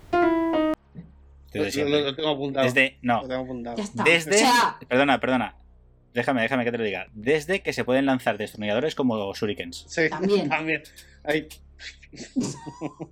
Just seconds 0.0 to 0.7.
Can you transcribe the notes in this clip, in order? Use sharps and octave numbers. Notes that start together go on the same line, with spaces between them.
F4
E4
D#4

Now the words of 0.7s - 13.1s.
Desde Lo- tengo apuntado. Desde, no, Lo tengo apuntado. Ya está. Desde. O sea, Perdona, perdona. Déjame, déjame que te lo diga. Desde que se pueden lanzar destornilladores como shurikens. Sí, También. también.